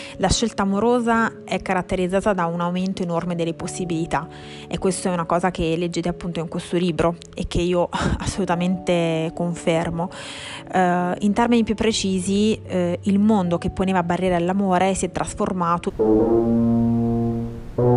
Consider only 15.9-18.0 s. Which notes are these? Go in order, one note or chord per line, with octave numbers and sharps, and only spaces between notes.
A2
A#2
B2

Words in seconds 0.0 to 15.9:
la scelta amorosa è caratterizzata da un aumento enorme delle possibilità e questa è una cosa che leggete appunto in questo libro e che io assolutamente confermo. Uh, in termini più precisi, uh, il mondo che poneva barriere all'amore si è trasformato